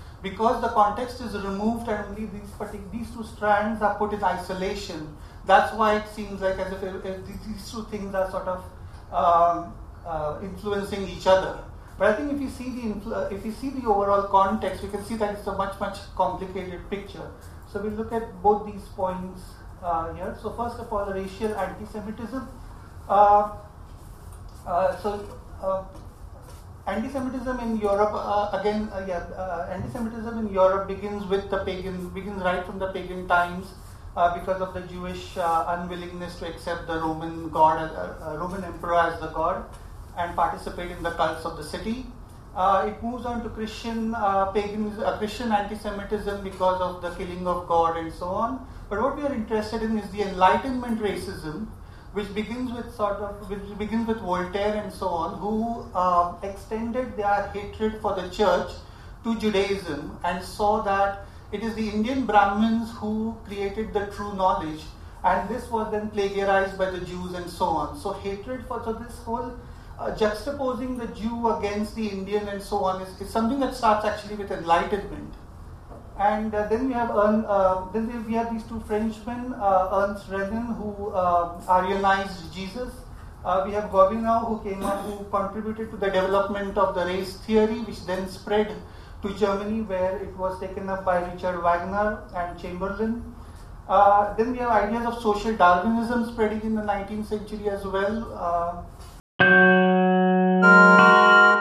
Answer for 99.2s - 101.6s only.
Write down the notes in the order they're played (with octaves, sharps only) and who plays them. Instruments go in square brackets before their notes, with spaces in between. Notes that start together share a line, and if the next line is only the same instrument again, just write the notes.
[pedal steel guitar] F#3 F#4 G6
[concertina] G#3 A#4 F6
[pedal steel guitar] F#4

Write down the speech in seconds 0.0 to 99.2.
because the context is removed and only these, these two strands are put in isolation. That's why it seems like as if, if these two things are sort of um, uh, influencing each other. But I think if you see the influ- if you see the overall context, you can see that it's a much much complicated picture. So we look at both these points uh, here. So first of all, racial anti-Semitism. Uh, uh so uh, anti-Semitism in Europe uh, again, yeah, anti-Semitism in Europe begins with the pagan begins right from the pagan times. Uh, because of the Jewish uh, unwillingness to accept the Roman god, uh, Roman emperor as the god, and participate in the cults of the city. it moves on to Christian pagan, Christian anti-Semitism because of the killing of God and so on. But what we are interested in is the Enlightenment racism, which begins with sort of which begins with Voltaire and so on, who uh, extended their hatred for the church to Judaism and saw that it is the Indian Brahmins who created the true knowledge, and this was then plagiarized by the Jews and so on. So hatred for so this whole uh, juxtaposing the Jew against the Indian and so on is, is something that starts actually with enlightenment. And uh, then we have Ern, uh, then we have these two Frenchmen, uh, Ernst Renan, who uh, Aryanized Jesus. Uh, we have Gobineau, who came up, who contributed to the development of the race theory, which then spread to Germany, where it was taken up by Richard Wagner and Chamberlain. Then we have ideas of social Darwinism spreading in the 19th century as well.